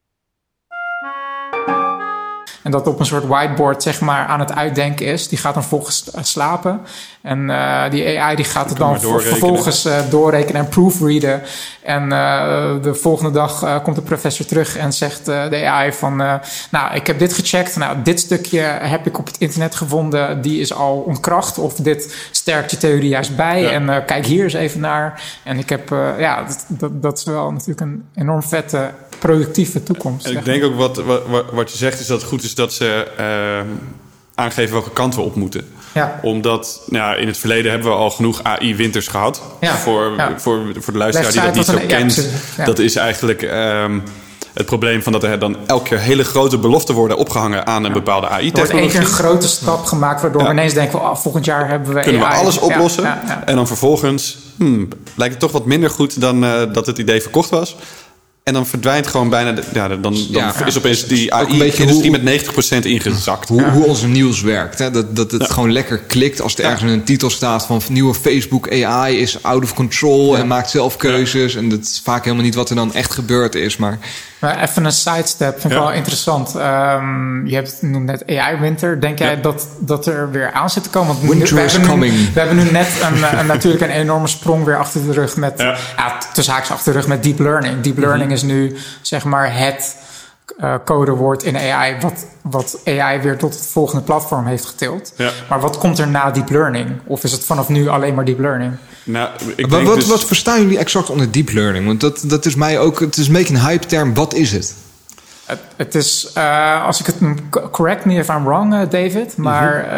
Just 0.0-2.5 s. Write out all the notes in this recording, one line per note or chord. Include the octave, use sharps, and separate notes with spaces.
F5
C#4
A#4 G5 D6
C#4 G5 G#5 D6
G#4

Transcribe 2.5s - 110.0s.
En dat op een soort whiteboard zeg maar aan het uitdenken is. Die gaat dan volgens slapen. En eh, die AI die gaat het dan doorrekenen. vervolgens eh, doorrekenen en proofreaden. En eh, de volgende dag komt de professor terug en zegt de AI van... nou, ik heb dit gecheckt. Nou, dit stukje heb ik op het internet gevonden. Die is al ontkracht. Of dit sterkt je theorie juist bij. Ja. En kijk hier eens even naar. En ik heb... ja, dat, dat, dat is wel natuurlijk een enorm vette productieve toekomst. En ik denk ook wat, wat, wat je zegt is dat het goed is dat ze eh, aangeven welke kant we op moeten. Ja. Omdat nou ja, in het verleden hebben we al genoeg AI-winters gehad. Ja, Voor, ja. Voor, voor de luisteraar die dat niet zo een- kent. Dat is eigenlijk ehm, het probleem van dat er dan elke keer hele grote beloften worden opgehangen aan een bepaalde Er wordt één AI-technologie. keer een grote stap gemaakt, waardoor we ineens denken: oh, volgend jaar hebben we Kunnen we AI. alles Ja, oplossen? En dan vervolgens hmm, lijkt het toch wat minder goed dan eh, dat het idee verkocht was. En dan verdwijnt gewoon bijna... De, ja, dan dan Ja. is opeens die AI-industrie met 90% ingezakt. Hoe, hoe ons nieuws werkt. Hè? Dat, dat het gewoon lekker klikt als er ergens in een titel staat van nieuwe Facebook AI is out of control en maakt zelf keuzes. En dat is vaak helemaal niet wat er dan echt gebeurd is. Maar Maar even een sidestep, vind ik Ja. wel interessant. Ehm, je hebt noemt net AI-winter. Denk jij Ja. dat, dat er weer aan zit te komen? Want nu- Winter we is hebben nu- coming. we hebben nu net een, een, natuurlijk een enorme sprong weer achter de rug met... Ja. Ja. tussen achter de rug met deep learning. Deep learning is nu zeg maar het eh, codewoord in AI... Wat, wat AI weer tot het volgende platform heeft getild. Maar wat komt er na deep learning? Of is het vanaf nu alleen maar deep learning? Nou, ik wat, denk wat, dus- wat verstaan jullie exact onder deep learning? Want dat, dat is mij ook, het is een beetje een hype term. Wat is het? Het, het is, eh, als ik het, correct me if I'm wrong, eh, David, maar Mhm.